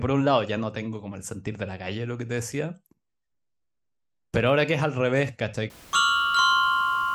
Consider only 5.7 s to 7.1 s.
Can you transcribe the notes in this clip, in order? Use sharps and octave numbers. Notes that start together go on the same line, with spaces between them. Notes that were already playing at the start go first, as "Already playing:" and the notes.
C#6 D6 E6 F6 F7 F#7
C6 C#6 F6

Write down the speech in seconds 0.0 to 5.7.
por un lado ya no tengo como el sentir de la calle, lo que te decía, pero ahora que es al revés, ¿cachai?